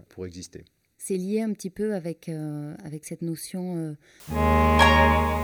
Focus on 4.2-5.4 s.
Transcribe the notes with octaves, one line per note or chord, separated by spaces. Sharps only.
D#2 G#3
A#4 C#5 A#5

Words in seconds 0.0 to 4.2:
pour exister. C'est lié un petit peu avec, avec cette notion